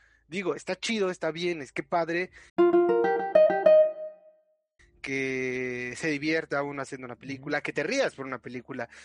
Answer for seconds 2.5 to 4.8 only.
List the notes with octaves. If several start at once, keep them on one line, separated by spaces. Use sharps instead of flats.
F4
F4
A#4
G4
G4
D#5
G4
D#5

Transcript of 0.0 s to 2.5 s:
Digo, está chido, está bien, es que padre